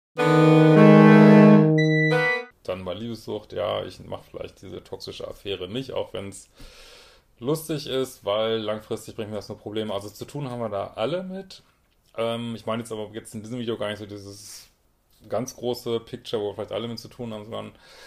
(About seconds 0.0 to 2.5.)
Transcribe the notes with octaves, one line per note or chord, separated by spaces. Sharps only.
D3 D#3 B3
D2 G2 G#3 A3
B6
A#3 B3